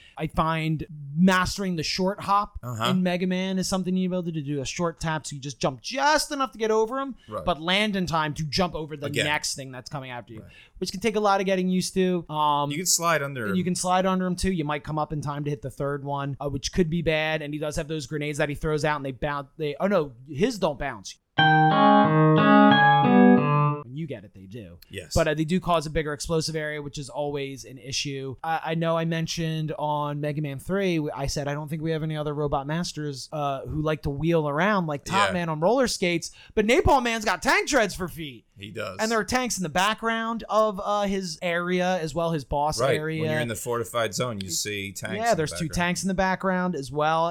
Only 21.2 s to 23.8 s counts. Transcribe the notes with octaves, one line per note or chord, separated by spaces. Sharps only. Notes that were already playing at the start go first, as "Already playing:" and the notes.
D#3 G5
G#3 C#4
D#3
G#3 C#4
D3 G#5
G3 B3
D3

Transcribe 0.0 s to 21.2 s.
I find mastering the short hop Uh-huh. in Mega Man is something you'll be able to do. A short tap, so you just jump just enough to get over him, Right. but land in time to jump over the Again. next thing that's coming after you, which can take a lot of getting used to. Um, You can slide under. you can slide under him too. You might come up in time to hit the third one, uh, which could be bad. And he does have those grenades that he throws out, and they bounce. They oh no, his don't bounce.